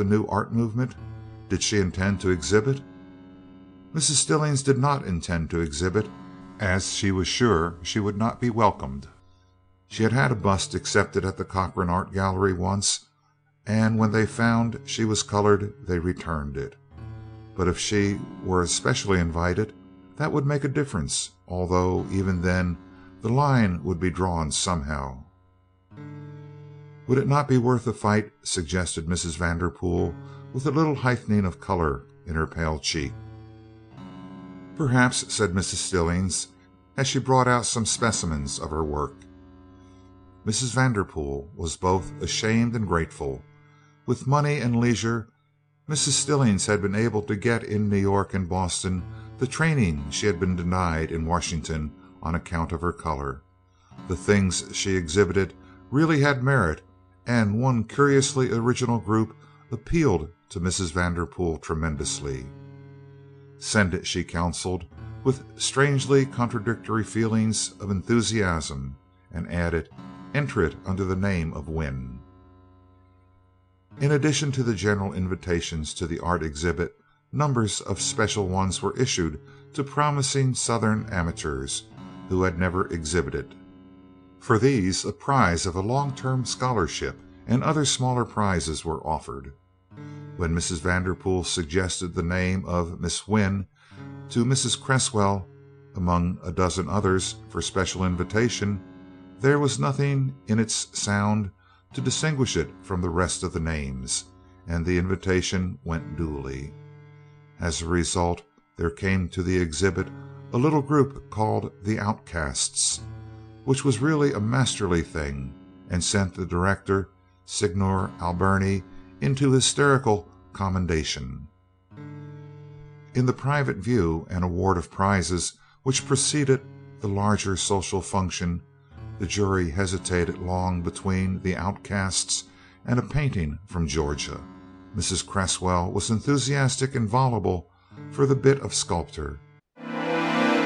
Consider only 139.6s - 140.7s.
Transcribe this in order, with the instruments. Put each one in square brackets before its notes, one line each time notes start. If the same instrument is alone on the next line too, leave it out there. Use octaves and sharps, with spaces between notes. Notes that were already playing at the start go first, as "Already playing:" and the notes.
[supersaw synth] E3 A#3 C4 D4 B4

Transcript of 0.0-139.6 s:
the new art movement? Did she intend to exhibit? Mrs. Stillings did not intend to exhibit as she was sure she would not be welcomed. She had had a bust accepted at the Corcoran Art Gallery once, and when they found she was colored they returned it. But if she were especially invited, that would make a difference, although even then the line would be drawn somehow. Would it not be worth a fight? suggested Mrs. Vanderpool, with a little heightening of color in her pale cheek. "Perhaps," said Mrs. Stillings, as she brought out some specimens of her work. Mrs. Vanderpool was both ashamed and grateful. With money and leisure, Mrs. Stillings had been able to get in New York and Boston the training she had been denied in Washington on account of her color. The things she exhibited really had merit, and one curiously original group appealed to Mrs. Vanderpool tremendously. Send it, she counseled, with strangely contradictory feelings of enthusiasm, and added, enter it under the name of Wynn. In addition to the general invitations to the art exhibit, numbers of special ones were issued to promising Southern amateurs who had never exhibited. For these a prize of a long term scholarship and other smaller prizes were offered. When Mrs. Vanderpool suggested the name of Miss Wynn to Mrs. Cresswell, among a dozen others, for special invitation, there was nothing in its sound to distinguish it from the rest of the names, and the invitation went duly. As a result, there came to the exhibit a little group called the Outcasts, which was really a masterly thing, and sent the director, Signor Alberni, into hysterical commendation. In the private view and award of prizes which preceded the larger social function, the jury hesitated long between the Outcasts and a painting from Georgia. Mrs. Cresswell was enthusiastic and voluble for the bit of sculptor,